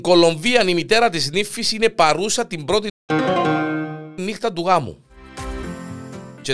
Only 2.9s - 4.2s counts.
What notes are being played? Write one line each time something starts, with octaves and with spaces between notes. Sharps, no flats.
D#3
C4
F#3
F4
D#3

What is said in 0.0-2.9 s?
Κολομβία η μητέρα της νύφης είναι παρούσα την πρώτη